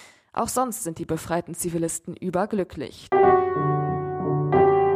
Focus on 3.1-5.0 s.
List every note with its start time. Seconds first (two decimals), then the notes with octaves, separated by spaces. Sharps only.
3.12 G4
3.23 F#2 F#4
3.56 D3 F#3
3.88 F#2
4.20 D3 F#3
4.52 F#2 G4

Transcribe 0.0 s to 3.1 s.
Auch sonst sind die befreiten Zivilisten überglücklich.